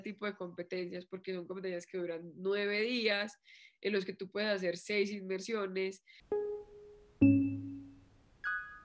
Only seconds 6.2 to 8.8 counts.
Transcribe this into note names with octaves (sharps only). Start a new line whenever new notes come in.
G#4
G#2 C#4 E7
D#6 F#6 G#6